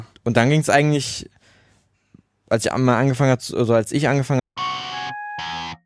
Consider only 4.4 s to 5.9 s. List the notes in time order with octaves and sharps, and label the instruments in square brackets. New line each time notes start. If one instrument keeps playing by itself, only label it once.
[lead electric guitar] C3 F#4 [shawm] C#6
[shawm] G#5
[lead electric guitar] E2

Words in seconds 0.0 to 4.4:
Und, und dann ging es eigentlich, als ich mal angefangen habe, also als ich angefangen